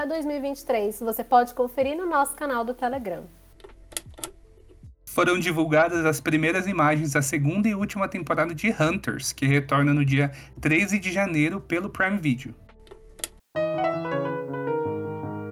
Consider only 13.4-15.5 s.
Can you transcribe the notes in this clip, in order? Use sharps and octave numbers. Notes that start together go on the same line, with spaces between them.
E3 D#5
E3 F#5
E5
E3
B4
C#3 C#5
C#3 B4
C#3
B4
D#3 A#4
G#2
D#3
G#2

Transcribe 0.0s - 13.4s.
2023. Você pode conferir no nosso canal do Telegram foram divulgadas as primeiras imagens da segunda e última temporada de Hunters, que retorna no dia 13 de janeiro pelo Prime Video.